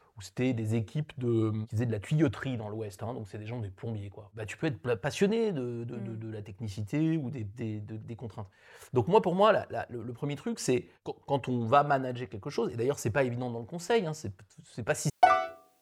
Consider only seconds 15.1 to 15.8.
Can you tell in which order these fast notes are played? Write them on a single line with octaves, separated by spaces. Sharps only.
F#5 E5 D6